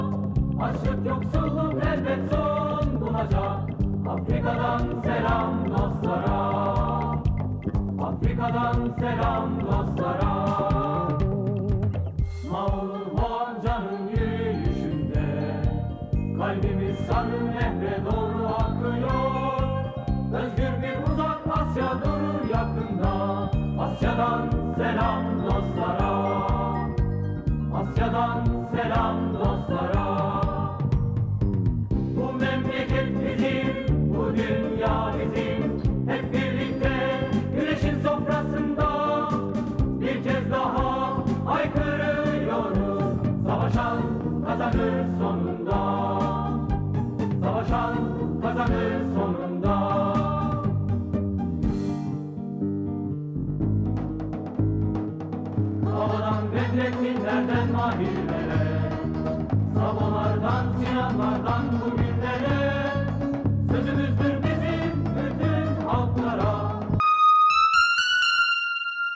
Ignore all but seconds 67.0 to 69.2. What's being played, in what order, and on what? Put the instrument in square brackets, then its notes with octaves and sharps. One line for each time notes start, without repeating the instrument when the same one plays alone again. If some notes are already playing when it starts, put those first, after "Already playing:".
Already playing: [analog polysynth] D#6
E6
F6
F#6
F6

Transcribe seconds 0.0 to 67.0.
Açlık, yoksulluk elbet son bulacak Afrika'dan selam dostlara. Afrika'dan selam dostlara. Mağlur Honca'nın yürüyüşünde. Kalbimiz sarı nehre doğru akıyor. Özgür bir uzak Asya durur yakında Asya'dan selam dostlara. Asya'dan selam dostlara. Bu memleket bizim, bu dünya bizim. Hep birlikte güneşin sofrasında Bir kez daha aykırıyoruz Savaşan kazanır sonunda. Savaşan kazanır sonunda Havadan Bedrettinlerden mahirlere Sabolardan, Sinanlardan bugünlere. Sözümüzdür bizim bütün halklara